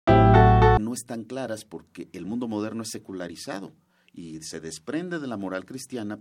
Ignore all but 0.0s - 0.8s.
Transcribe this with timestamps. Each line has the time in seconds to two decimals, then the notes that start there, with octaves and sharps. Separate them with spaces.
0.07 A1 A2 F#3 C4 E4 G4
0.34 F#4 A4
0.62 F#4 A4